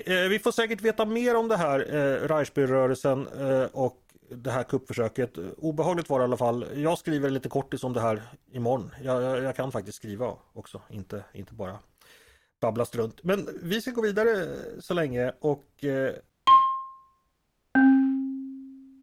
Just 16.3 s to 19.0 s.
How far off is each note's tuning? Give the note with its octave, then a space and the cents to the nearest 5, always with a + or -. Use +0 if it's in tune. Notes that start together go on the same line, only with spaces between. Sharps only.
C6 +25
C4 +35